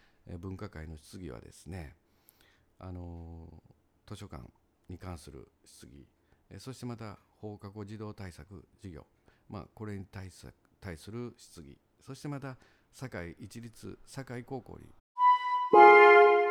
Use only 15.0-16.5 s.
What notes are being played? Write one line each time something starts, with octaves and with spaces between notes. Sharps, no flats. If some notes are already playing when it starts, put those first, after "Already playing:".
B5
F4 G#4 C6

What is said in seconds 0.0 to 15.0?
分科会の質疑はですねあの図書館に関する質疑そしてまた放課後児童対策事業、まあ、これに対する質疑そしてまた堺一律堺高校